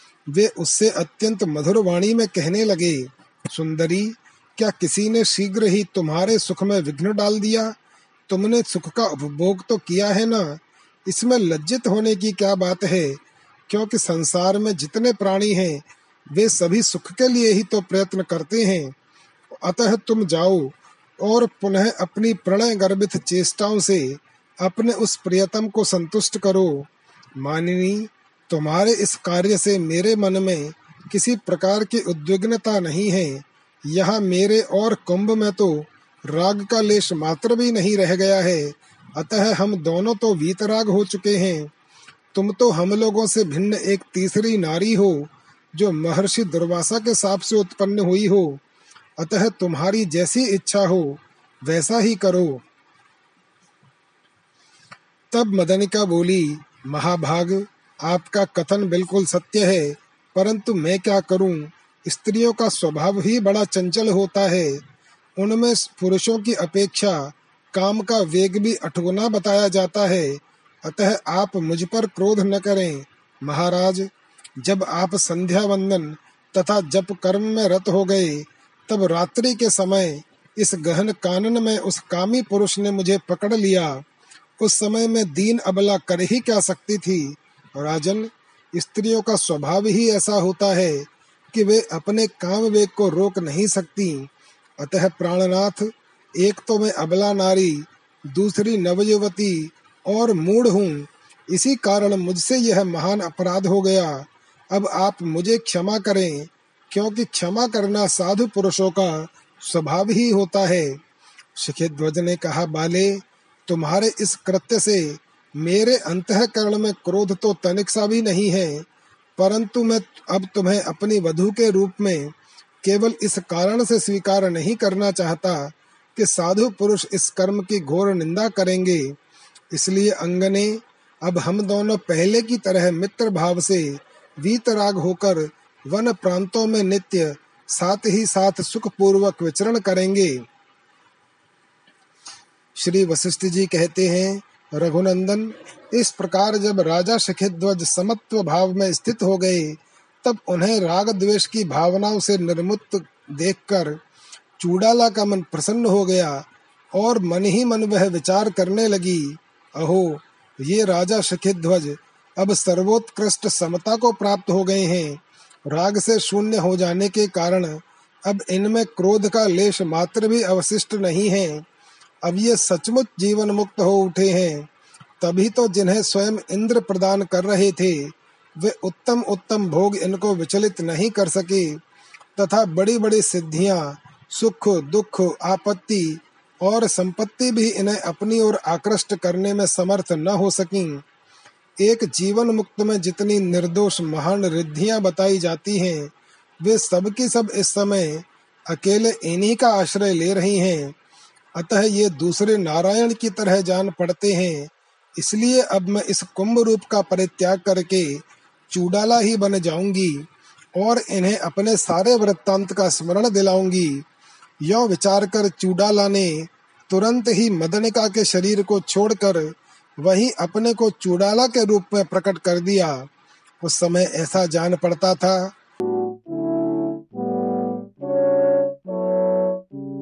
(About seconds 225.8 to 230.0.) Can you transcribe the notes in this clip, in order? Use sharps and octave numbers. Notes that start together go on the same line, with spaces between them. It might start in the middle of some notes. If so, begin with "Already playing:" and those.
Already playing: A2 G3 B3 D4 F#4
D3 F#3 A3 C#4 E4
A2 G3 B3
C#3 G3 D4 F#4 C#5
F#3 B3 E4 A4 C#5
C#3 G3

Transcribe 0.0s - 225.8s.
वे उससे अत्यंत मधुर वाणी में कहने लगे, सुंदरी, क्या किसी ने शीघ्र ही तुम्हारे सुख में विघ्न डाल दिया? तुमने सुख का उपभोग तो किया है ना? इसमें लज्जित होने की क्या बात है? क्योंकि संसार में जितने प्राणी हैं, वे सभी सुख के लिए ही तो प्रयत्न करते हैं। अतः तुम जाओ और पुनः अपनी प्रणय गर्भित चेष्टाओं से अपने उस प्रियतम को संतुष्ट करो। मानिनी, तुम्हारे इस कार्य से मेरे मन में किसी प्रकार की उद्विग्नता नहीं है। यहाँ मेरे और कुंभ में तो राग का लेश मात्र भी नहीं रह गया है। अतः हम दोनों तो वीतराग हो चुके हैं। तुम तो हम लोगों से भिन्न एक तीसरी नारी हो, जो महर्षि दुर्वासा के साप से उत्पन्न हुई हो। अतः तुम्हारी जैसी इच्छा हो, वैसा ही करो। तब मदनिका बोली, महाभाग, आपका कथन बिल्कुल सत्य है, परंतु मैं क्या करूँ? स्त्रियों का स्वभाव ही बड़ा चंचल होता है। उनमें पुरुषों की अपेक्षा काम का वेग भी अठगुना बताया जाता है। अतः आप मुझ पर क्रोध न करें। महाराज, जब आप संध्या वंदन तथा जप कर्म में रत हो गए तब रात्रि के समय इस गहन कानन में उस कामी पुरुष ने मुझे पकड़ लिया। उस समय में दीन अबला कर ही क्या सकती थी? राजन, स्त्रियों का स्वभाव ही ऐसा होता है कि वे अपने काम वेग को रोक नहीं सकती। अतः प्राणनाथ, एक तो मैं अबला नारी, दूसरी नवयुवती और मूढ़ हूँ। इसी कारण मुझसे यह महान अपराध हो गया। अब आप मुझे क्षमा करें। क्योंकि क्षमा करना साधु पुरुषों का स्वभाव ही होता है। शिखिध्वज ने कहा, बाले, तुम्हारे इस कृत्य से मेरे अंतकरण में क्रोध तो तनिक सा भी नहीं है, परंतु मैं अब तुम्हें अपनी वधु के रूप में केवल इस कारण से स्वीकार नहीं करना चाहता कि साधु पुरुष इस कर्म की घोर निंदा करेंगे। इसलिए अंगने, अब हम दोनों पहले की तरह मित्र भाव से वीतराग होकर वन प्रांतों में नित्य साथ ही साथ सुख पूर्वक विचरण करेंगे। श्री वशिष्ठ जी कहते हैं, रघुनंदन, इस प्रकार जब राजा ध्वज समत्व भाव में स्थित हो गए, तब उन्हें राग द्वेष की भावनाओं से निर्मुक्त देखकर चूड़ाला का मन प्रसन्न हो गया और मन ही मन वह विचार करने लगी, अहो, ये राजा ध्वज अब सर्वोत्कृष्ट समता को प्राप्त हो गए हैं। राग से शून्य हो जाने के कारण अब इनमें क्रोध का लेश मात्र भी अवशिष्ट नहीं है। अब ये सचमुच जीवन मुक्त हो उठे हैं। तभी तो जिन्हें स्वयं इंद्र प्रदान कर रहे थे, वे उत्तम उत्तम भोग इनको विचलित नहीं कर सके, तथा बड़ी बड़ी सिद्धियाँ, सुख, दुख, आपत्ति और संपत्ति भी इन्हें अपनी ओर आकृष्ट करने में समर्थ न हो सकी। एक जीवन मुक्त में जितनी निर्दोष महान रिद्धियाँ बताई जाती हैं, वे सब की सब इस समय अकेले इन्हीं का आश्रय ले रही हैं। अतः ये दूसरे नारायण की तरह जान पड़ते हैं। इसलिए अब मैं इस कुंभ रूप का परित्याग करके चूडाला ही बन जाऊँगी और इन्हें अपने सारे वृत्तांत का स्मरण दिलाऊँगी। यो विचार कर चूडाला ने तुरंत ही मदनिका के शरीर को छोड़कर वही अपने को चूडाला के रूप में प्रकट कर दिया। उस समय ऐसा जान पड़ता था,